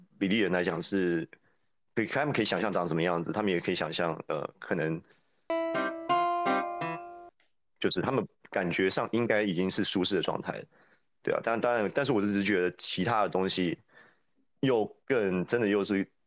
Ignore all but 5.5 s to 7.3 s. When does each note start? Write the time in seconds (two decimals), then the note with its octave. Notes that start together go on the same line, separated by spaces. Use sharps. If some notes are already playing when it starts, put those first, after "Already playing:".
Already playing: E4
5.74 G3 C4 D#4
6.09 E3 F4
6.46 G3 C4 D#4
6.81 E3